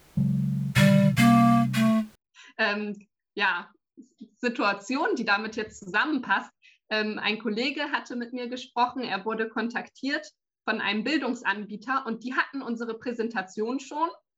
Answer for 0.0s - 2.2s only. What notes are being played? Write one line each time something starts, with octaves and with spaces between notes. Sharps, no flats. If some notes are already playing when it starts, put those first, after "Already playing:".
C#3 F#3 G#3
B2 D3 D#3 G3
C3 G3 A#3 C#4
A3